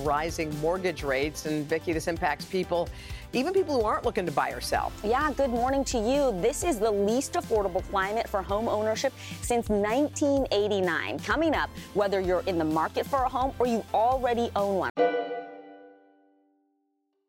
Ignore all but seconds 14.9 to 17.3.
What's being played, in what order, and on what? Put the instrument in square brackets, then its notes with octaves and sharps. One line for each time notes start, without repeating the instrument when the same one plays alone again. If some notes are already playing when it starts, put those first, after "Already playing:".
[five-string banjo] D4 G4 A#4 B4 F5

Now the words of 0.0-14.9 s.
rising mortgage rates. And Vicky, this impacts people even people who aren't looking to buy or sell. Yeah, good morning to you. This is the least affordable climate for home ownership since 1989. Coming up, whether you're in the market for a home or you already own one,